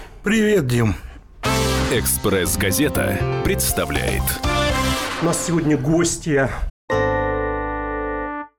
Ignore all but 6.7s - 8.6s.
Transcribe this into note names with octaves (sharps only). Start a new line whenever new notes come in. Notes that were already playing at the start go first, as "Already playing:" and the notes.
G#1 B3 C4 D4 A4 C5 A#6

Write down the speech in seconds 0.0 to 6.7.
Привет, Дим. «Экспресс-газета» представляет. У нас сегодня гостья,